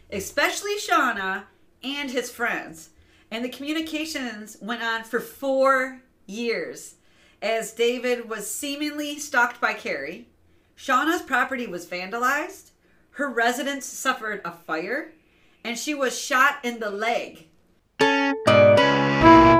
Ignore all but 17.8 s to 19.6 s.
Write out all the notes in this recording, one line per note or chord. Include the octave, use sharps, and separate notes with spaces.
C#4 A4
G#2 B2 D5 D#5
C#2 C#4 B4
B2 A#3 E4